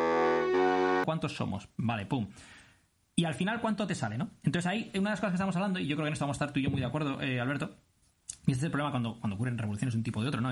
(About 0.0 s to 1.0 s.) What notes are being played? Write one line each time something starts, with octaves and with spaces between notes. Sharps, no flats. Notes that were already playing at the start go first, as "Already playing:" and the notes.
Already playing: E2
F#4
F#2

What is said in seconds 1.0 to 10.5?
¿Cuántos somos? Vale, pum. Y al final, ¿cuánto te sale, no? Entonces ahí, una de las cosas que estamos hablando, y yo creo que en esto vamos a estar tú y yo muy de acuerdo, eh, Alberto, y este es el problema cuando, cuando ocurren revoluciones de un tipo de otro, ¿no?